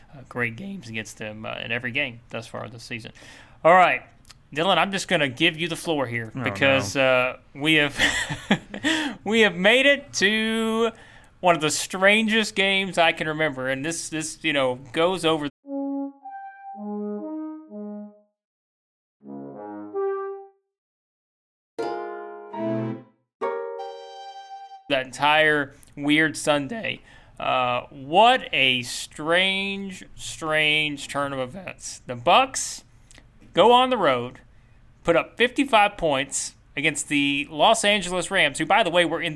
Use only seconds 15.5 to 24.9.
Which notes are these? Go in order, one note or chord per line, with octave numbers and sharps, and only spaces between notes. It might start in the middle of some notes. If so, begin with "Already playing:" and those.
C#4
G5
G#3
D#4
G#3
C#2
G#2
G4
G#3 F4 A#4
B2 A3 C4 E4 A#5
G4 A#4 C#5
G5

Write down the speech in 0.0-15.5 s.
uh, great games against them uh, in every game thus far this season. All right, Dylan, I'm just going to give you the floor here oh, because no. Uh, we have we have made it to one of the strangest games I can remember, and this this you know goes over